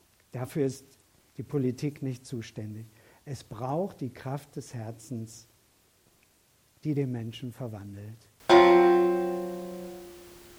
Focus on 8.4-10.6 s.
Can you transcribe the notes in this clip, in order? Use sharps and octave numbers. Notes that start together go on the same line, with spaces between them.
F3 F#3 C4 F4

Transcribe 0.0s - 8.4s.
dafür ist die Politik nicht zuständig. Es braucht die Kraft des Herzens, die den Menschen verwandelt.